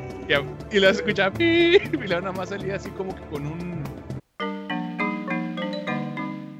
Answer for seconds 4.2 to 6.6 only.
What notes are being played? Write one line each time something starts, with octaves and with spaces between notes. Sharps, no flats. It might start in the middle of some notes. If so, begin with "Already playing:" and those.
G3 D4 A#4
F3 A#3 D4
G3 A#3 D#4 G#4
F3 A#3 D#4
G3 D4 C5
D5
D3 G3 A#3 D#4 D#5
G3 C4 D#4